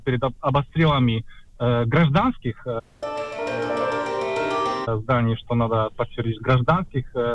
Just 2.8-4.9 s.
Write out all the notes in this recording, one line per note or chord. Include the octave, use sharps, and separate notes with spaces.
A4 D5
D4
A3
A#4
A#2 C5
A#4
A4
D5
D4 C5
G4 A#4
C4
A3
D#3 A#4
G4
C4